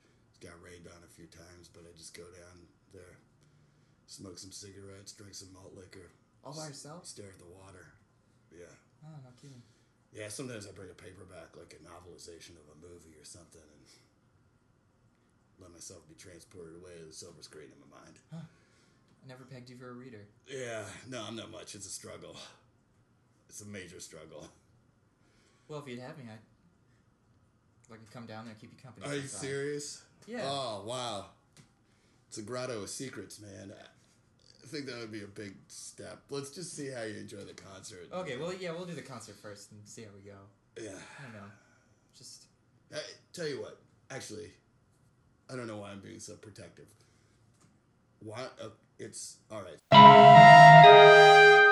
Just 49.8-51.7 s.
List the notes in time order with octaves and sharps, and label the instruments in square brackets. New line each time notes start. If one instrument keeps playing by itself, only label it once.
[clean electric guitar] C#3 G#3 B5 [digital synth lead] E5 [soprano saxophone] F5
[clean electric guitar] D#3 [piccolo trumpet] A#5
[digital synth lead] G#4 [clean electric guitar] D#5 [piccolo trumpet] G5